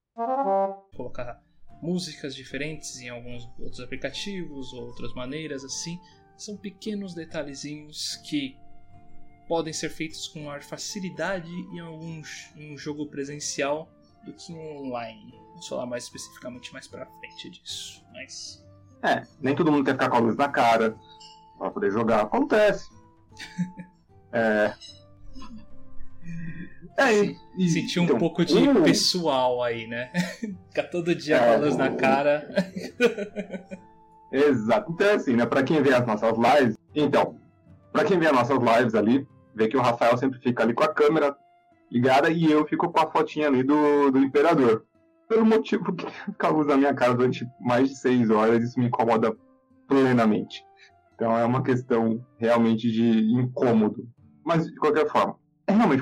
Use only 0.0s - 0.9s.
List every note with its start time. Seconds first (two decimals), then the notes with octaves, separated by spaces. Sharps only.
0.19 A#3
0.27 C4
0.36 C#4
0.45 G3